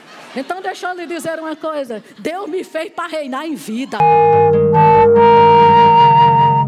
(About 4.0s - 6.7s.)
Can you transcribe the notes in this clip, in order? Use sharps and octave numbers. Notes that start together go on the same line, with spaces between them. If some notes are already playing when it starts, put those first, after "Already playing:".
Already playing: D#3 G#5
G2
G2
G#3
D#3 A5
G2
G#3 A#5
G2
F#2
G#3
C#3
F#2
G#3